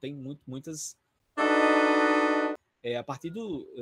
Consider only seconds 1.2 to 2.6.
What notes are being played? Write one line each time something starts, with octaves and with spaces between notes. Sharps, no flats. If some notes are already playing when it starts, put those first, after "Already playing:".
D4 D#4 F#4 A4 B4 D#5